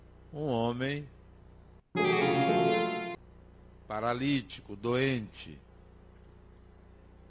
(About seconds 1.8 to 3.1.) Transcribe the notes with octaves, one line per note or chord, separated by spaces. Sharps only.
F#3 A3 G#4
G4
F#4
C#3 F4
F#3 A3